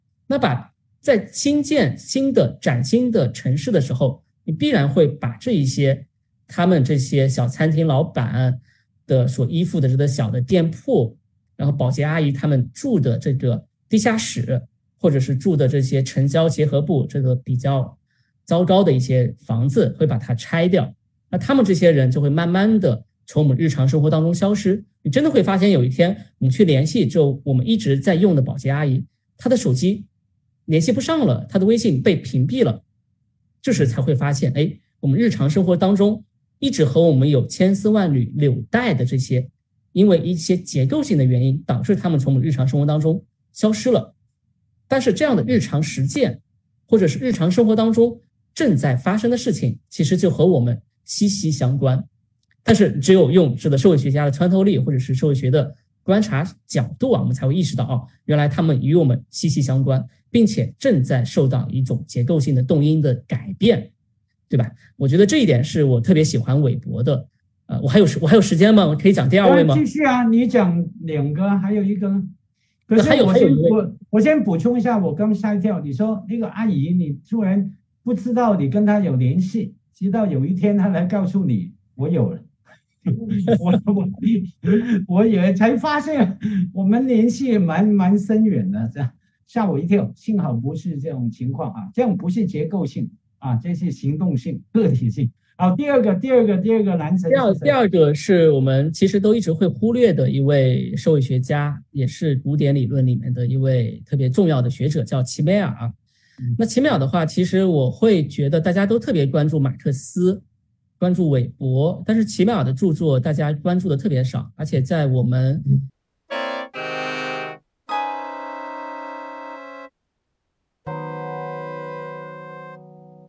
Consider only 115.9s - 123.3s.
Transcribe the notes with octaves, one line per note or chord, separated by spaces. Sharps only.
A#3 C4 E4 C#5 D5
C3 D#3 G#3 C4 F#4 G4
C#4 D#4 B4 C5 E5 G#5 D#6
D#3 F#3 B3 B4 C5